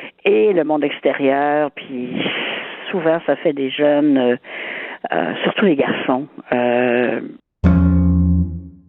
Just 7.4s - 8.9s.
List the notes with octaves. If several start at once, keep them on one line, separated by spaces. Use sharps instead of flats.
E2 F3 A#3 C#4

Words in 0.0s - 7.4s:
et le monde extérieur, puis souvent ça fait des jeunes, euh, euh, surtout les garçons, euh,